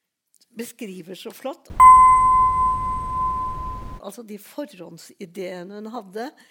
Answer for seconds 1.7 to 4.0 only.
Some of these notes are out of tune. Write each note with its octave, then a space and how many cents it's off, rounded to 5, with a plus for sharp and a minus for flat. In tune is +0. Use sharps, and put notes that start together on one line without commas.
C6 -40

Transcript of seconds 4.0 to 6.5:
Altså de forhåndsideene hun hadde